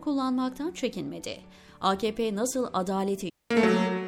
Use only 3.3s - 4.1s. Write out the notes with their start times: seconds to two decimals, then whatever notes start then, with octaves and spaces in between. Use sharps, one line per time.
3.50 A#3
3.57 A3
3.63 F#3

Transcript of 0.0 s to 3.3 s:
kullanmaktan çekinmedi. AKP nasıl adaleti